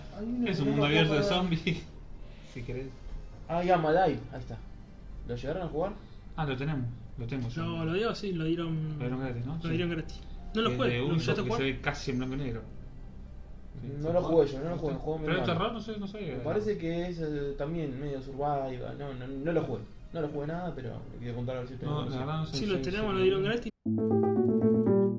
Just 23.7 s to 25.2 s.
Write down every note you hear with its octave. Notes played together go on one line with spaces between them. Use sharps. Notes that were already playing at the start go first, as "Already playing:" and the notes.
A2
A3
A2 G4
G4
A#2 F#4
A3
A#2 A3
A3
A#2 G3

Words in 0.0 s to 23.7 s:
hay uno. Es un mundo abierto de zombies. si querés. Ah, Gamma Live, ahí está. ¿Lo llegaron a jugar? Ah, lo tenemos, lo tengo yo. No, lo digo, sí, lo dieron. Lo dieron gratis, ¿no? Lo Sí. dieron gratis. No lo jugué, ¿lo llegaste a se ve casi en blanco y negro. Sí, No ¿se lo juega? jugué yo, no lo jugué, juego Pero es terror, no sé, no sé. Me parece que es eh, también medio survival. No, no, no lo jugué. No lo jugué nada, pero me quería contar a ver si ustedes No, lo la no sé. Sí, lo tenemos, sí. lo dieron gratis y